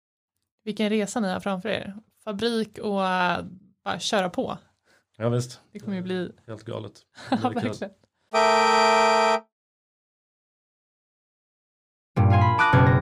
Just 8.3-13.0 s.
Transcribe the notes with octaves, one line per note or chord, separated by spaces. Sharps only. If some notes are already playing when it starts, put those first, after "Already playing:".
A3 A#4 E5 G5 D6 D#6
G2 A#2 G3
F4 F5 G#5 C6
B5
A5 D6 D#6 F#6 A6 A#6
F#1 B2 D6 F6 G#6
A#6